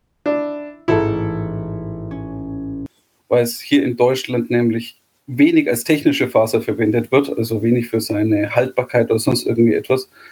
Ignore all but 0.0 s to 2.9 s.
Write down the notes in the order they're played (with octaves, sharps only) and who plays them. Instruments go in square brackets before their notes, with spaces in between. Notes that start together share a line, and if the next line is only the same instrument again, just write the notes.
[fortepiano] D4 [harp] E4
[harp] A1 G#2 [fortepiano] E4 A4
[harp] C#4